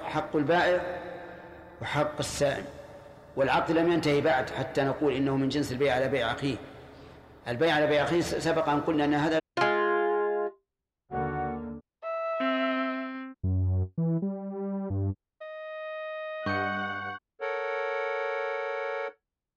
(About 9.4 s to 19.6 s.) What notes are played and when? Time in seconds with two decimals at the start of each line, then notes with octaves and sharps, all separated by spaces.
9.57 G#3 F4
11.10 D#2 D3 A#3 F#4 F#5
12.03 E5
12.40 C4
13.43 F#2
13.98 E3
14.22 G3
14.90 G2
15.41 D#5
16.46 G2 F#5 C#6 G6 C#7
17.41 A4 A#4 C#5 F#5